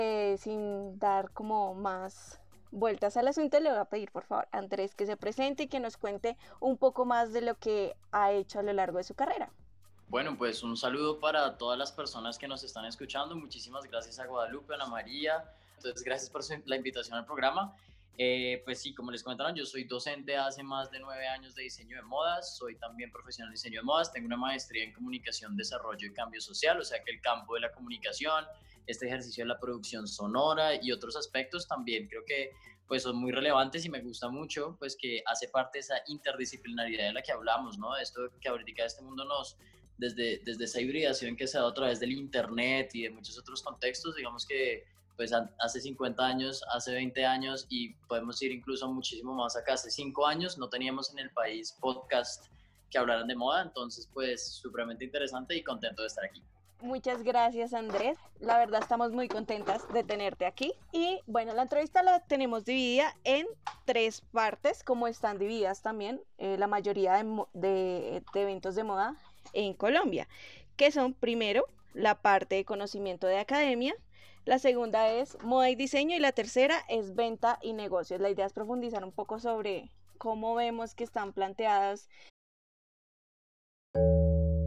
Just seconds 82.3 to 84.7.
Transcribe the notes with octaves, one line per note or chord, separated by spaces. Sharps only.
D#2 E3 A4 C#5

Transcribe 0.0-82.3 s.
sin dar como más vueltas al asunto, le voy a pedir por favor a Andrés que se presente y que nos cuente un poco más de lo que ha hecho a lo largo de su carrera. Bueno, pues un saludo para todas las personas que nos están escuchando. Muchísimas gracias a Guadalupe, Ana María. Entonces, gracias por la invitación al programa. Eh, pues sí, como les comentaron, yo soy docente hace más de nueve años de diseño de modas, soy también profesional de diseño de modas, tengo una maestría en comunicación, desarrollo y cambio social, o sea que el campo de la comunicación, este ejercicio de la producción sonora y otros aspectos también creo que pues son muy relevantes y me gusta mucho pues que hace parte de esa interdisciplinaridad de la que hablamos, ¿no? Esto que ahorita este mundo nos, desde, desde esa hibridación que se ha dado a través del Internet y de muchos otros contextos, digamos que pues hace 50 años, hace 20 años y podemos ir incluso muchísimo más acá, hace 5 años no teníamos en el país podcast que hablaran de moda, entonces pues supremamente interesante y contento de estar aquí. Muchas gracias Andrés, la verdad estamos muy contentas de tenerte aquí. Y bueno, la entrevista la tenemos dividida en tres partes, como están divididas también eh, la mayoría de, de, de eventos de moda en Colombia, que son primero la parte de conocimiento de academia, la segunda es moda y diseño y la tercera es venta y negocios. La idea es profundizar un poco sobre cómo vemos que están planteadas,